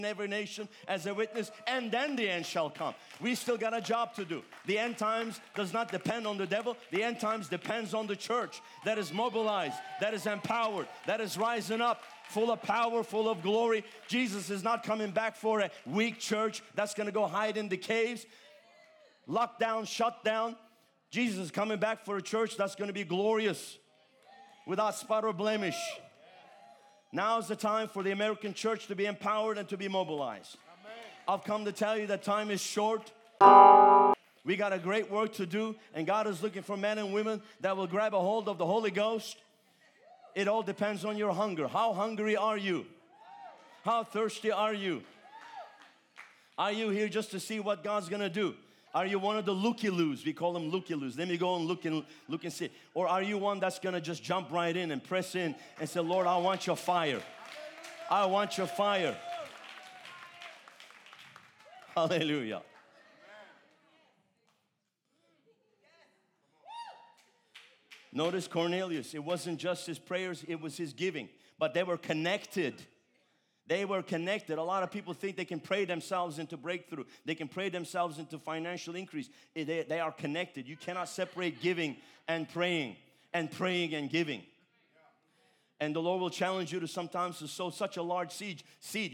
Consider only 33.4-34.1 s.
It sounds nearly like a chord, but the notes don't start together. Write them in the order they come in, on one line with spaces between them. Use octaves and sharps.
G3 B3 G#3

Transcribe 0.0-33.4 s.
every nation as a witness, and then the end shall come. We still got a job to do. The end times does not depend on the devil, the end times depends on the church that is mobilized, that is empowered, that is rising up, full of power, full of glory. Jesus is not coming back for a weak church that's gonna go hide in the caves, locked down, shut down. Jesus is coming back for a church that's gonna be glorious without spot or blemish. Now is the time for the American church to be empowered and to be mobilized. Amen. I've come to tell you that time is short.